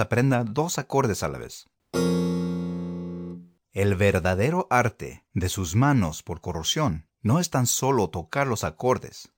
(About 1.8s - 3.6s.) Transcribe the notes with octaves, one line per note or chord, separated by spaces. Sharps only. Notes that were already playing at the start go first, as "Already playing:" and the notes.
F2 C#4 A#4 D#6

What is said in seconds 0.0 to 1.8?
aprenda dos acordes a la vez.